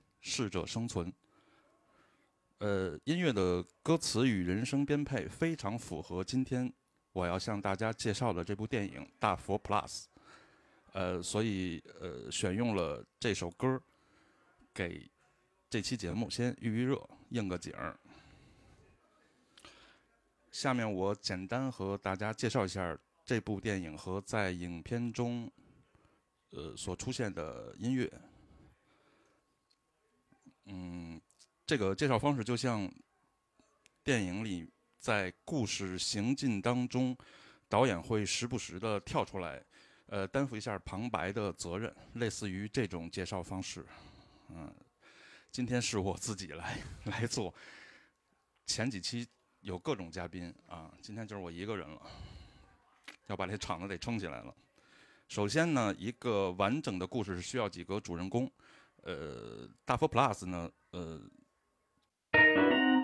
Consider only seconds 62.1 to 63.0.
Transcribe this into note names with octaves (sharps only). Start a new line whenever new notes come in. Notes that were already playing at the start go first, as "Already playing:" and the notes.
D#4 A#4 D#5
D4 E4 F#4 B4
C4 D#4 F#5 A#5